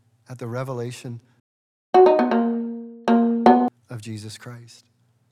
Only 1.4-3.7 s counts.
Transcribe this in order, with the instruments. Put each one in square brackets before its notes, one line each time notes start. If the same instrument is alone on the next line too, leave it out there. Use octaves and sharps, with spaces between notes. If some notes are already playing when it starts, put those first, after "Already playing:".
[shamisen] F#4
D#4
B3
A#3
A#3
B3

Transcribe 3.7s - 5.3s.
of Jesus Christ.